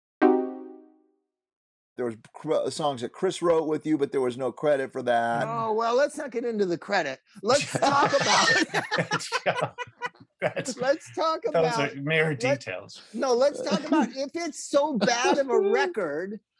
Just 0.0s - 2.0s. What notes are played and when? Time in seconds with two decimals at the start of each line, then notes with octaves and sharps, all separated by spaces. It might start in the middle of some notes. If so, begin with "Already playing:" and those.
0.22 C4 D#4 F#4 G4